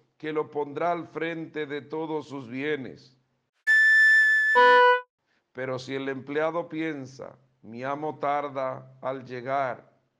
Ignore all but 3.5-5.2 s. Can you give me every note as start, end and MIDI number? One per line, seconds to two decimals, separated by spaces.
3.67 4.78 93
4.56 4.93 71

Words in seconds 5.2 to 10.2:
Pero si el empleado piensa, mi amo tarda al llegar,